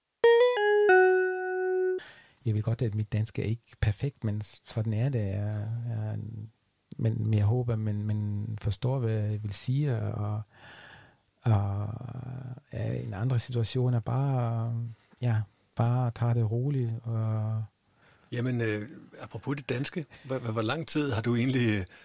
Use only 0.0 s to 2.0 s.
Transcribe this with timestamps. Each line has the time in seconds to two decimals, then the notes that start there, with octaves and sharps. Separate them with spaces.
0.24 A#4
0.40 B4
0.57 G#4
0.89 F#4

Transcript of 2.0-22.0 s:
jeg ved godt, at mit dansk er ikke perfekt, men sådan er det. Jeg, jeg, men, jeg håber, man, man forstår, hvad jeg vil sige, og, og ja, en andre situation er bare ja, bare tage det roligt. Og Jamen, øh, apropos det danske, hvor, hvor lang tid har du egentlig,